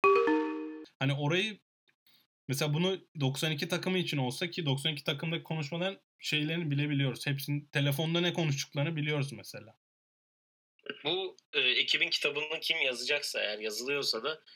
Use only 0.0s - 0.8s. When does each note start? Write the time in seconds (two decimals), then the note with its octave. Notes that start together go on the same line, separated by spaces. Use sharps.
0.04 G4
0.16 A#4
0.27 D#4